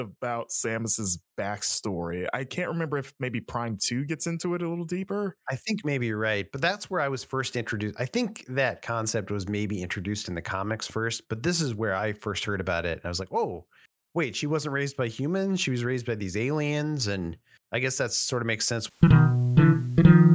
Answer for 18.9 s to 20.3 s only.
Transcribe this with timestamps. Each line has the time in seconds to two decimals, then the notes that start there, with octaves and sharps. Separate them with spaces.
19.03 E3
19.10 B2 D#3
19.57 D3 E3
19.98 E3
20.05 D#3 F3